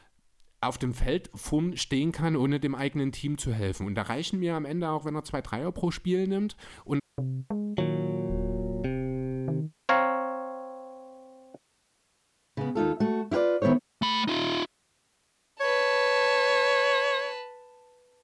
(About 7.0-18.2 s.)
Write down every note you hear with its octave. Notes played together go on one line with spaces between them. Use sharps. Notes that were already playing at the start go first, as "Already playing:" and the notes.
C3
G#3
A#2 D#3 F#3
D#1
C3
D#3
C4 C#5 F5 A#5
C#3 B3
D#2 D#4 F4 A4
A3 F#4
E4 F4 G4 B4 D5
D#3 B3 E4 C5 C#5
A3 B5
D#4 F4
B4 C#5 A5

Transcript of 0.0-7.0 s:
auf dem Feld vorn stehen kann, ohne dem eigenen Team zu helfen. Und da reichen mir am Ende auch, wenn er zwei Dreier pro Spiel nimmt und